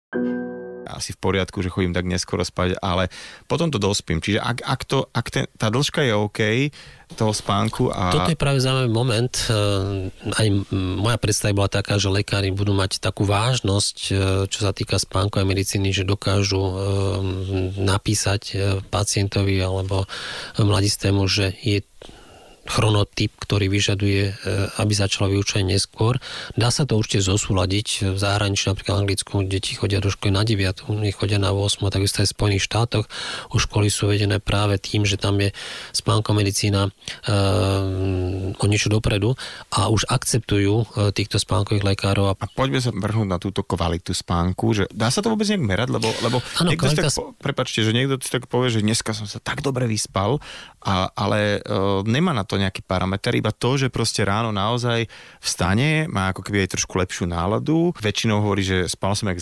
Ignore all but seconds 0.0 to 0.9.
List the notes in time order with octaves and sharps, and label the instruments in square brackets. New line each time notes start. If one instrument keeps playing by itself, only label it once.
[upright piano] E2 B2 F#3 B3 G6